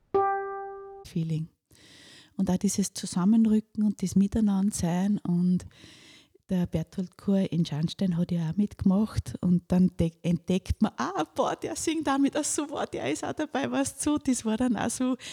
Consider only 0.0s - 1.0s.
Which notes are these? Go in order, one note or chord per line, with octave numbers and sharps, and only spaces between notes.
G4